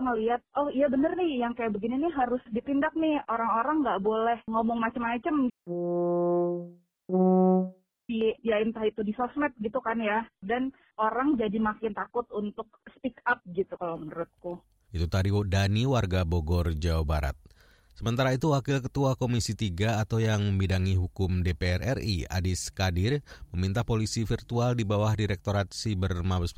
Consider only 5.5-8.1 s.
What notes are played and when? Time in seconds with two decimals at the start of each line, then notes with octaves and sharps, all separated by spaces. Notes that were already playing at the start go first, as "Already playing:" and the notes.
5.68 F3
7.10 F#3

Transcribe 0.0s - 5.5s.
ngelihat oh iya bener nih yang kayak begini nih harus ditindak nih. Orang-orang nggak boleh ngomong macam-macam